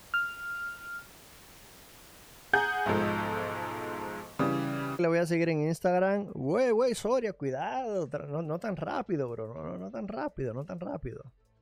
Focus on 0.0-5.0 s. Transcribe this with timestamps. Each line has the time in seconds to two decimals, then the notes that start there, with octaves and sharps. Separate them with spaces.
0.14 F6
2.53 G#4 F#5 G#5 A#5 D#6 G6
2.86 B1 G#2 F3 G#3 A4
4.39 C#3 E3 G3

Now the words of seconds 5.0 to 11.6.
le voy a seguir en Instagram. Wey, wey, Soria, cuidado. No, tan rápido, bro. No, no, tan rápido, no tan rápido.